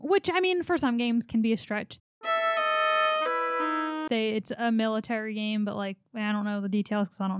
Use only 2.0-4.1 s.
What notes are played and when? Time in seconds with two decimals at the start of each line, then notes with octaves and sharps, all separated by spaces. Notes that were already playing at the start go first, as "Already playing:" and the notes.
2.24 A4 E5
2.57 D#5
3.21 D#4
3.25 E4 B4
3.60 D#4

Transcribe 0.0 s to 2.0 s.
Which I mean, for some games can be a stretch.